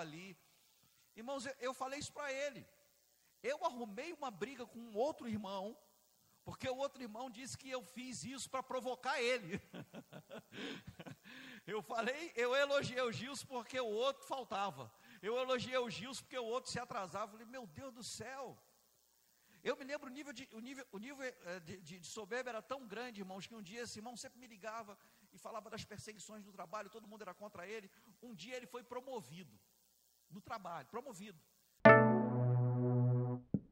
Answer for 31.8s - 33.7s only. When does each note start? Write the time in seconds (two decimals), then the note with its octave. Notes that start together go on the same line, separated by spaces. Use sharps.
31.85 B2 A3 D4 A4